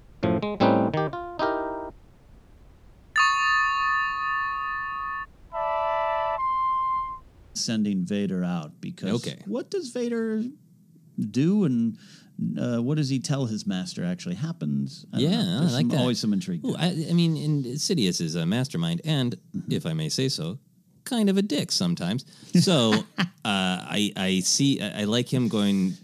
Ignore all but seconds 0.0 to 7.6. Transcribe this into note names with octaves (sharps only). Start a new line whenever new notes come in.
F#2 A2 F3
G#3
A2 G3 C4 C#4 D#4 B4
D#3 G4
F4
D#4 E4 G4 A#4
C#6 D#6 A6
D5 E5 A5 B5
C6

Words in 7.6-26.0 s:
sending Vader out because Okay. what does Vader do and uh, what does he tell his master actually happens? I yeah. I like some- that. Always some intrigue. Ooh, I, I mean, Sidious is a mastermind, and if I may say so, kind of a dick sometimes. So uh, I I see I, I like him going